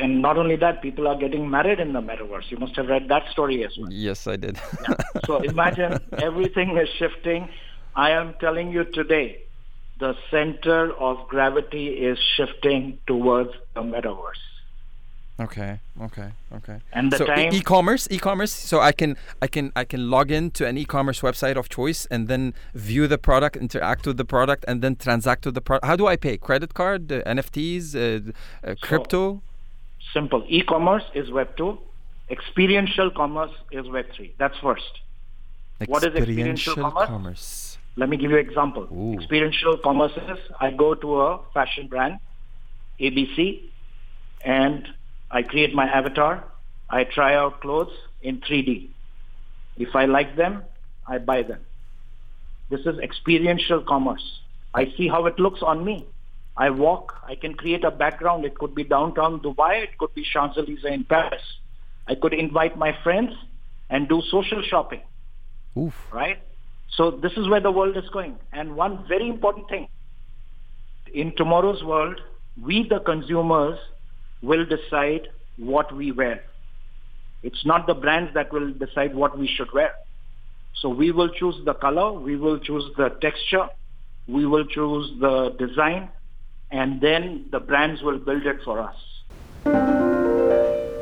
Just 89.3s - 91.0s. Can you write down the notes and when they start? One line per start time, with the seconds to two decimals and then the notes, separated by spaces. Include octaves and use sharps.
89.66 D4
89.74 C4
89.87 D4
89.99 F4
90.13 F4
90.25 A#4
90.38 C5
90.50 D5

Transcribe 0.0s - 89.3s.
And not only that, people are getting married in the metaverse. You must have read that story as well. Yes, I did. So imagine everything is shifting. I am telling you today, the center of gravity is shifting towards the metaverse. okay, okay, okay. And the so e- time, e-commerce, e-commerce. So I can, I can, I can log in to an e-commerce website of choice and then view the product, interact with the product, and then transact with the product. How do I pay? Credit card, uh, NFTs, uh, uh, crypto? simple. E-commerce is Web 2. Experiential commerce is Web 3. That's first. What is experiential commerce? commerce? Let me give you an example. Ooh. Experiential commerce is I go to a fashion brand, ABC, and I create my avatar. I try out clothes in 3D. If I like them, I buy them. This is experiential commerce. I see how it looks on me. I walk, I can create a background. It could be downtown Dubai, it could be Champs-Elysees in Paris. I could invite my friends and do social shopping. Oof. Right? So this is where the world is going. And one very important thing, in tomorrow's world, we the consumers will decide what we wear. It's not the brands that will decide what we should wear. So we will choose the color, we will choose the texture, we will choose the design, and then the brands will build it for us.